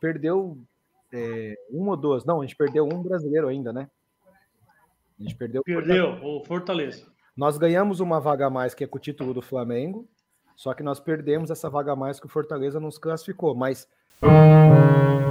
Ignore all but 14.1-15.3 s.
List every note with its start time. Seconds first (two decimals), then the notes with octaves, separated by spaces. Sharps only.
14.24 D#3
14.68 C#3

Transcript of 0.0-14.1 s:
perdeu é, uma ou duas, não, a gente perdeu um brasileiro ainda, né? A gente perdeu. Perdeu, o Fortaleza. Nós ganhamos uma vaga a mais, que é com o título do Flamengo, só que nós perdemos essa vaga a mais que o Fortaleza nos classificou, mas